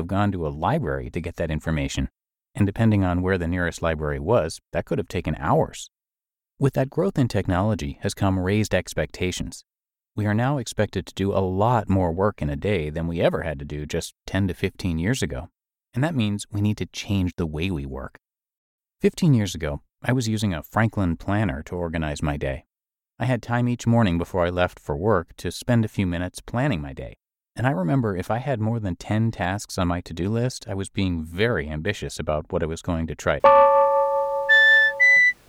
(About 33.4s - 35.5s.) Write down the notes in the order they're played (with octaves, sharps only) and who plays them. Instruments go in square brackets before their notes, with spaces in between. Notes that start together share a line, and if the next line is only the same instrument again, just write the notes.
[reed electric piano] C#5 A5 D6
[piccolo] A6
B6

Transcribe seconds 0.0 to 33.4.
have gone to a library to get that information, and depending on where the nearest library was, that could have taken hours. With that growth in technology has come raised expectations. We are now expected to do a lot more work in a day than we ever had to do just 10 to 15 years ago. And that means we need to change the way we work. 15 years ago, I was using a Franklin planner to organize my day. I had time each morning before I left for work to spend a few minutes planning my day. And I remember if I had more than 10 tasks on my to do list, I was being very ambitious about what I was going to try